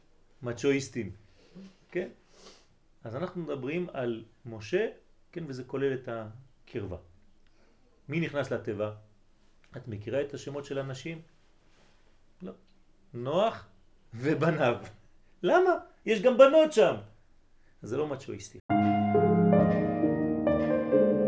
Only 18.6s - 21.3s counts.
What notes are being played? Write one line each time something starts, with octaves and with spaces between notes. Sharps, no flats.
G#2 F5
F3 G#3
D5
D#2 D#5
D#3 A#3
D#2 D5
C5
D3 G#3 C5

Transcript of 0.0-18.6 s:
מצ'ואיסטים, כן? אז אנחנו מדברים על משה, כן, וזה כולל את הקרבה. מי נכנס לתיבה? את מכירה את השמות של הנשים? לא. נוח ובניו. למה? יש גם בנות שם. זה לא מצ'ואיסטי,